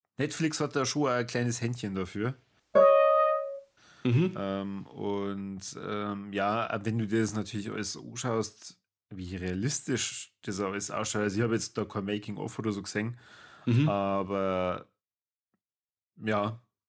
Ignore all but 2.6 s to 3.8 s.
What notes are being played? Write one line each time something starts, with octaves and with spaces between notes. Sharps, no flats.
C#5 D#5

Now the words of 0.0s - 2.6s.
Netflix hat da schon ein kleines Händchen dafür.